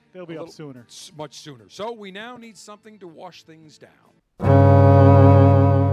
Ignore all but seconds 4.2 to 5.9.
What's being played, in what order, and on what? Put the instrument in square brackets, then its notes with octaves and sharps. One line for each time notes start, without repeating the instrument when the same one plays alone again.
[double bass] G2 C#3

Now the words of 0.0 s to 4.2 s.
They'll be a up little- sooner. s- much sooner. So we now need something to wash things down.